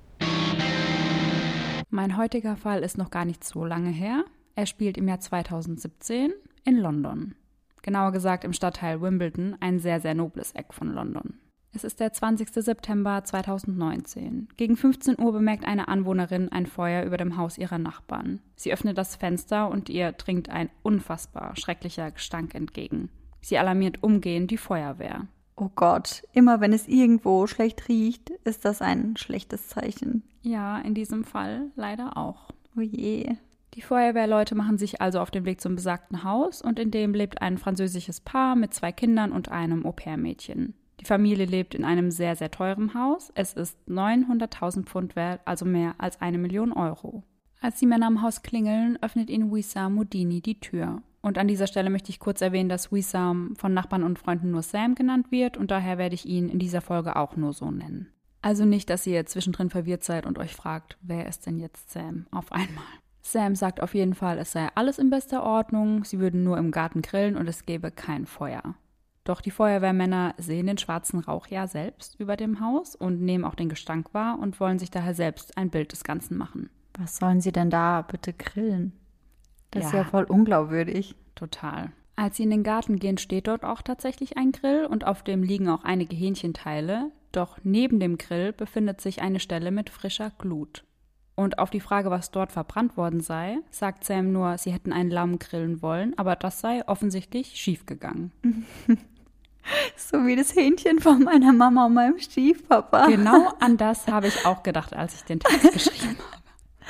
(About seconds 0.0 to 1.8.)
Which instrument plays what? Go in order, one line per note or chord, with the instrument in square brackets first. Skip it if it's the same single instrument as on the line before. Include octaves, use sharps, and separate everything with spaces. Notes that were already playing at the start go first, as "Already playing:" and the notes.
[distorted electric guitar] G2 C#5 [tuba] E3 [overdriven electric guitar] G3 D#4
[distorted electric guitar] D#2 C4